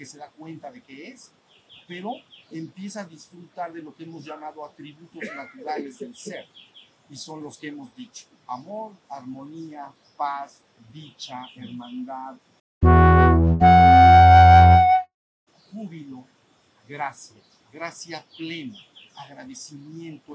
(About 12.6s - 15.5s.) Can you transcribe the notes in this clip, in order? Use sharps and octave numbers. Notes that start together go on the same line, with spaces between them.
E2 F#4
F2 F#5